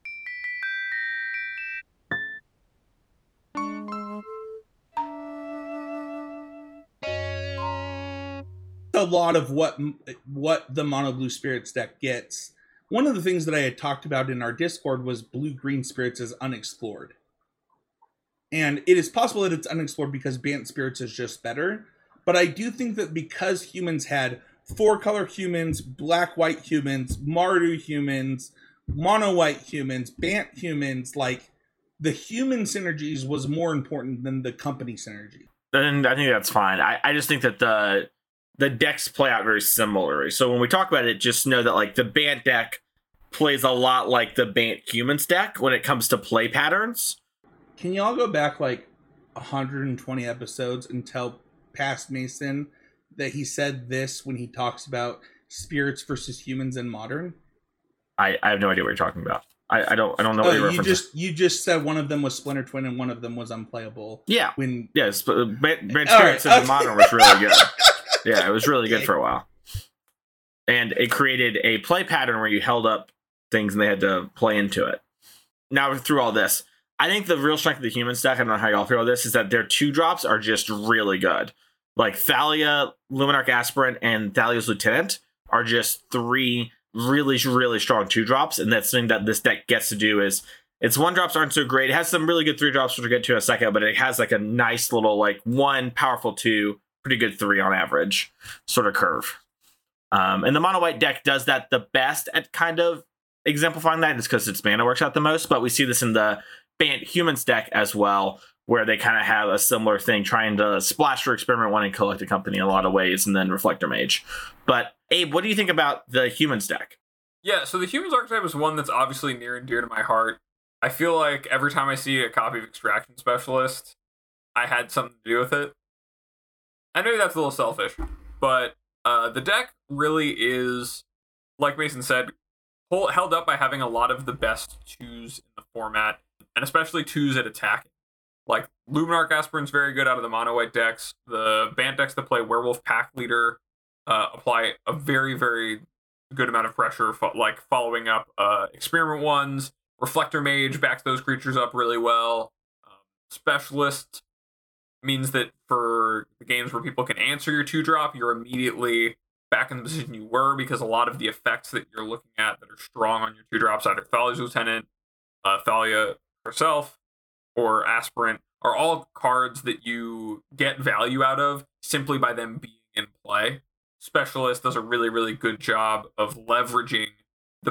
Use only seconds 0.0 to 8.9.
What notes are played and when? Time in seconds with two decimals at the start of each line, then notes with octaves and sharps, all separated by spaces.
0.05 D7
0.26 B6
0.44 B6
0.63 G6
0.92 A#6
1.34 D7
1.58 E7
2.11 A6
3.55 G#3 D4 C#6
3.88 C6 E6
4.25 A4
4.97 D4 E5 A#5
7.03 F#2 C#4 D#5
7.58 A#5 C6